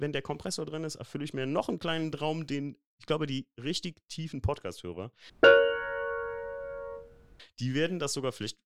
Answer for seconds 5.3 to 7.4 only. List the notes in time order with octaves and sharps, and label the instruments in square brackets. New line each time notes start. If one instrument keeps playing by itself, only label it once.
[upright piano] A#4 C#5 F6 F#6 F7